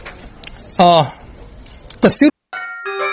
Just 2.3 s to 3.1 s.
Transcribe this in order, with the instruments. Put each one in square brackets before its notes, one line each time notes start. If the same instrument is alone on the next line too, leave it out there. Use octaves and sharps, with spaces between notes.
[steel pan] F#5 [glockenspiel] F6 A#6
[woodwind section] G4 [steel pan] D#6 [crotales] G#6
[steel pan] C5 D5 C#6 [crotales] E6 G#6 D7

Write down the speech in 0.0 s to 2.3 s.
آه تفسير